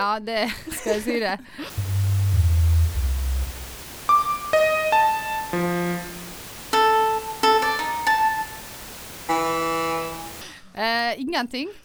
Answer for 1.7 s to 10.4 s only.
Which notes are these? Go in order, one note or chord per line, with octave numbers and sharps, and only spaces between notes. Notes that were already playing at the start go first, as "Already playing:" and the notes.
G2
E2
C2
D6
D#5
A5
F3
A4
A4
D5
D#4
A5
E3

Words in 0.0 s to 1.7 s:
Ja, det skal jeg si det.